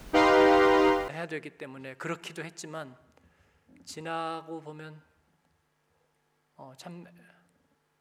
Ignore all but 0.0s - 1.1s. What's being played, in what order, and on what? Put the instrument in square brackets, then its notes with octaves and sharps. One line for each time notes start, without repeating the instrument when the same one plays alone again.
[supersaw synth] D#4 G4 B4 F5 A#5 C6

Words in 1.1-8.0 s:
해야 되기 때문에 그렇기도 했지만 지나고 보면 어, 참